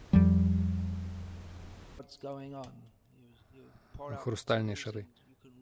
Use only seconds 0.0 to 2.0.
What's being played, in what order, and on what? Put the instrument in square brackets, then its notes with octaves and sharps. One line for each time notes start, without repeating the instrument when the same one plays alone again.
[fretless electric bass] F2 F3 G3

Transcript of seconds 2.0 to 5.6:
хрустальные шары.